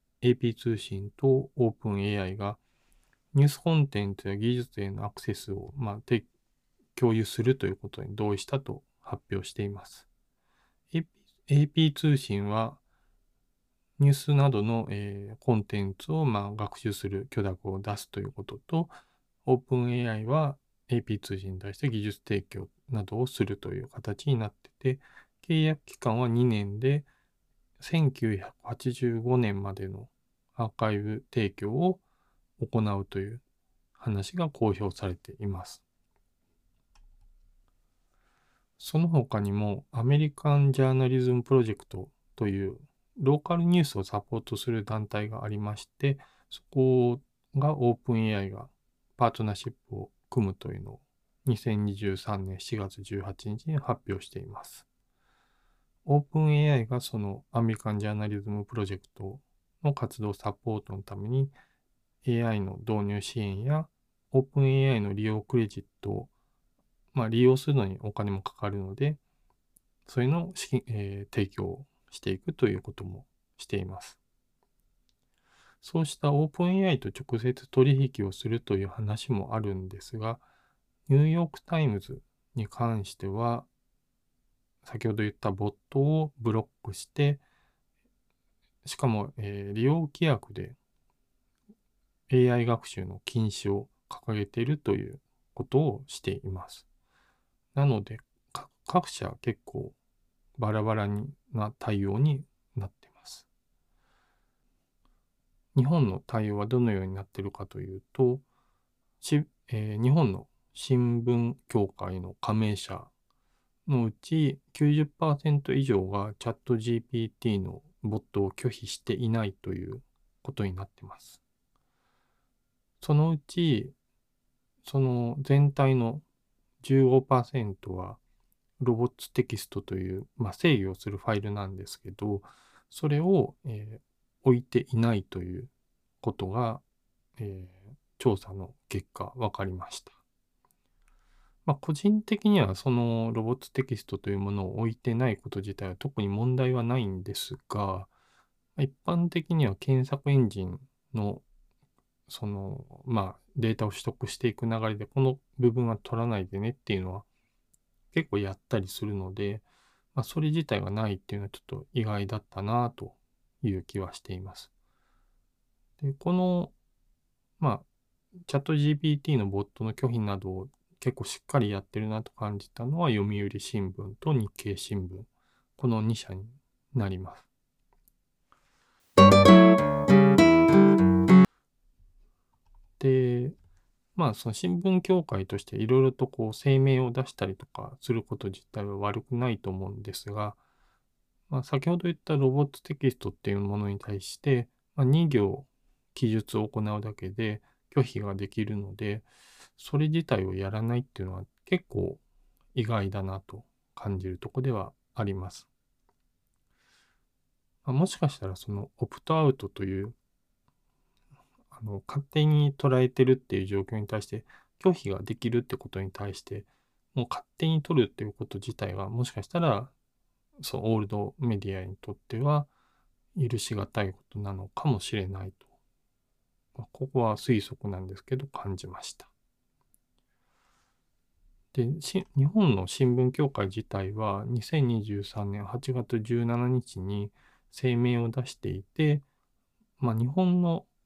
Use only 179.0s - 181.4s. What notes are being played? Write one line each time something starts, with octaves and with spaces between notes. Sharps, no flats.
G2 C#5
D5
F#3 A3 E4 C#5
D2
C#3 G3 C#4
E2 E4
D3 G3
F#2
C#3 F#3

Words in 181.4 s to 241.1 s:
で、まあその新聞協会としていろいろとこう声明を出したりとかすること自体は悪くないと思うんですが、まあ、先ほど言ったロボットテキストっていうものに対して、まあ、2行 記述を行うだけで拒否ができるので、それ自体をやらないっていうのは結構意外だなと感じるとこではあります。ま、もしかしたらそのオプトアウトというあの勝手に捉えてるっていう状況に対して拒否ができるってことに対してもう勝手に取るっていうこと自体がもしかしたらそうオールドメディアにとっては許しがたいことなのかもしれないと、まあ、ここは推測なんですけど感じました。で、日本の新聞協会自体は2023年8月17日に 声明を出していて、まあ、日本の